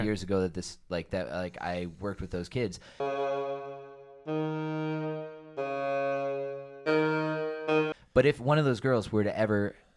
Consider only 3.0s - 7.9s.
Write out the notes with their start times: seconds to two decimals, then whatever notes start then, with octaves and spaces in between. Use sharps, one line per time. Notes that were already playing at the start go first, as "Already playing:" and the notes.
Already playing: C#3
4.27 D#3
5.57 C#3
6.86 D#3
7.68 D#3